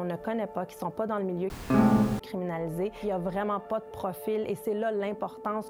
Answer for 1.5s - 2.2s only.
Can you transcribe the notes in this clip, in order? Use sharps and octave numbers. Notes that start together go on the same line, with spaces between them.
A2 C3 G#3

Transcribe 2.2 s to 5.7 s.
criminalisé. Il y a vraiment pas de profil et c'est là l'importance